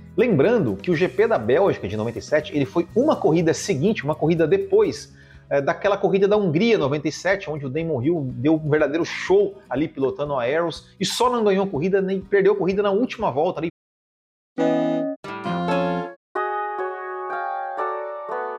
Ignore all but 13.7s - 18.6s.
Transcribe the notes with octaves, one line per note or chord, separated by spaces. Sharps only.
E3 B3 C#4 D#5
A2 G3
C2 F2 F4
C#4 A4 C#5
F#4 G#4 D#5 D#6
F#4 C#5
F5 G5
F#4 A4 D5 A#5
A3 B3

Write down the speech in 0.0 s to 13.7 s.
Lembrando que o GP da Bélgica de 97 ele foi uma corrida seguinte, uma corrida depois é, daquela corrida da Hungria 97, onde o Damon Hill deu um verdadeiro show ali pilotando a Aeros e só não ganhou corrida nem perdeu corrida na última volta ali